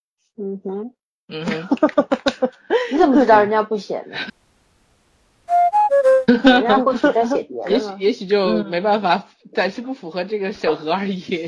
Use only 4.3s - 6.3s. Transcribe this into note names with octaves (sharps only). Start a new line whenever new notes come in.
F5
G#5
C#5
C5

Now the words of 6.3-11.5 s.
人家或许在写别 的也许。也许就没办法，暂时不符合这个审核而已。